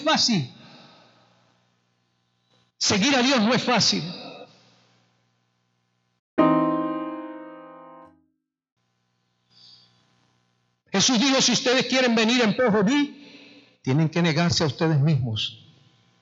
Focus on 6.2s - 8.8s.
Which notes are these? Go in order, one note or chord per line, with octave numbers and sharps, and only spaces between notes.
E3 C4 D#4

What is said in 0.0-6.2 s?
fácil. Seguir a Dios no es fácil.